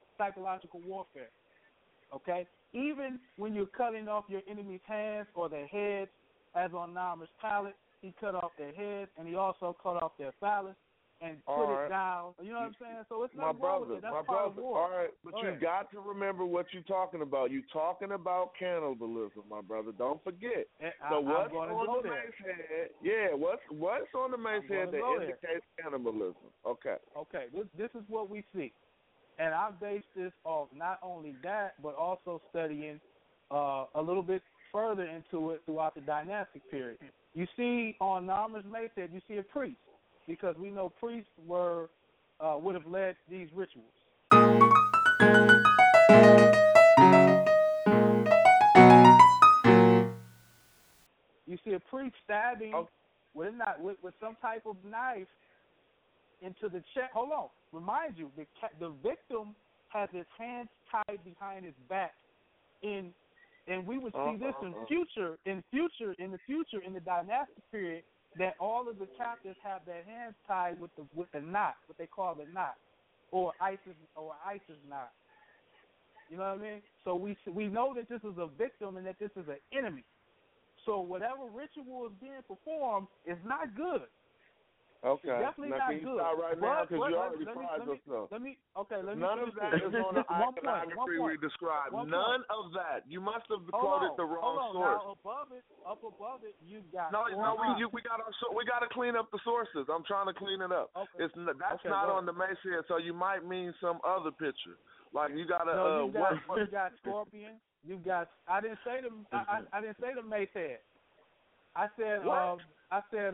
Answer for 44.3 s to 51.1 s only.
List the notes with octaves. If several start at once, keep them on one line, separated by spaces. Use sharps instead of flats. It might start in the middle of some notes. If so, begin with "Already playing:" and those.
A#2 G#3 D#6
C#6
C#6
D#6
E6
F#6
A#2 G#3 G#6
F#6
F#6
D#6
F#5
E5
A#2 G#3 E5
D#5
D#5
D#5
E5
C#3 F#3 A#5
E5
D#5
D#5
G#3
A#2
D#5
E5
F#5
G#5
B2 F#3 F#5
G#5
A#5
B5
D#6
A#2 F#3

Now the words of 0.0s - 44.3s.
Psychological warfare. Okay? Even when you're cutting off your enemy's hands or their heads, as on Narmer's palette, he cut off their heads and he also cut off their phallus and put All it right. down. You know what I'm saying? So it's my nothing brother, with it. That's my brother. All right, but Go you ahead. got to remember what you're talking about. You're talking about cannibalism, my brother. Don't forget. And so I'm what's on the mace head? Yeah, what's what's on the mace head that go there. indicates cannibalism? Okay. Okay, this this is what we see, and I base this off not only that, but also studying uh, a little bit further into it throughout the dynastic period. You see on Narmer's Mayhead, you see a priest because we know priests were uh, would have led these rituals.